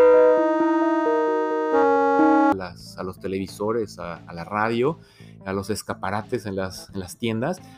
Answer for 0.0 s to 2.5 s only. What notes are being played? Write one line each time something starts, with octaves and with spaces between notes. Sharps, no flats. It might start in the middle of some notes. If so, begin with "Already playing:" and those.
Already playing: D#4 B4
D#5
E4
E4
E5
A#4
F#4
A#4
C#4 A#4
A#4
D#4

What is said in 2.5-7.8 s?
las, a los televisores, a, la radio, a los escaparates en las, en las, tiendas,